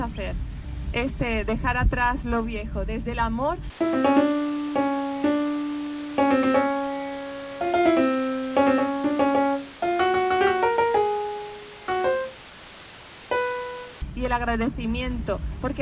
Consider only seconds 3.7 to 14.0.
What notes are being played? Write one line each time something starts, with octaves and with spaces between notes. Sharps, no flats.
E4
C4
C#4
D4
C#4
D4
C#4
C4
C4
C#4
F4
F4
E4
C4
C#4
C4
C#4
D4
C#4
C#4
F4
F#4
F#4
F#4
G4
F#4
A#4
A#4
G#4
F#4
C5
B4